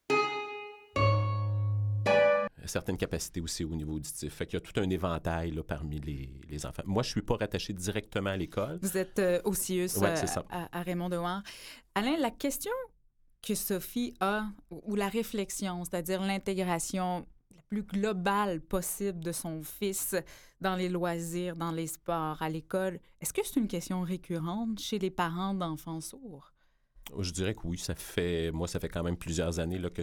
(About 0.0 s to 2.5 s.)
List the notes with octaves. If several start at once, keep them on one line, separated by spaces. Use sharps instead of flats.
G#4
G#2 C#5
G#3 B4 D5 G#5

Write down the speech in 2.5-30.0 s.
certaines capacités aussi au niveau auditif. Fait qu'il y a tout un éventail là, parmi les, les enfants. Moi, je suis pas rattaché directement à l'école. Vous êtes euh, au CIUS Ouais, euh, à, à Raymond Dehouard. Alain, la question que Sophie a, ou la réflexion, c'est-à-dire l'intégration la plus globale possible de son fils dans les loisirs, dans les sports, à l'école, est-ce que c'est une question récurrente chez les parents d'enfants sourds? Je dirais que oui, ça fait, moi, ça fait quand même plusieurs années là, que